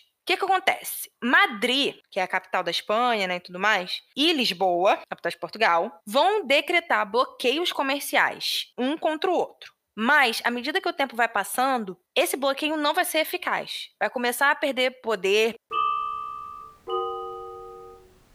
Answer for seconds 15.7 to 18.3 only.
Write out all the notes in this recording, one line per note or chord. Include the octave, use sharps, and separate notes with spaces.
A4 D6 D#6 E7 F#7 G7
F#4 A#4 G5 D#6 F#7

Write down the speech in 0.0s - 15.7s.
O que, que acontece? Madrid, que é a capital da Espanha né, e tudo mais, e Lisboa, capital de Portugal, vão decretar bloqueios comerciais um contra o outro. Mas, à medida que o tempo vai passando, esse bloqueio não vai ser eficaz. Vai começar a perder poder.